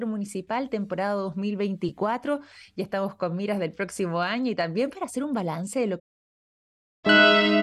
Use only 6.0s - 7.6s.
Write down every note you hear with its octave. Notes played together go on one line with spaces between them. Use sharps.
G#3 D#4 E5 F#6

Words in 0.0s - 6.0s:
Municipal, temporada 2024. Ya estamos con miras del próximo año y también para hacer un balance de lo